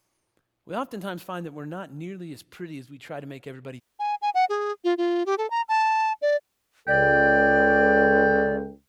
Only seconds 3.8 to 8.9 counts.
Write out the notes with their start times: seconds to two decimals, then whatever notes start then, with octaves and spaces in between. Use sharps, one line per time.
3.99 G#5
4.22 G#5
4.34 F#5
4.49 G#4
4.84 F4
4.98 F4
5.26 G4
5.38 A4
5.50 A#5
5.69 A5
6.22 D5
6.88 C#2 A4 D5 G5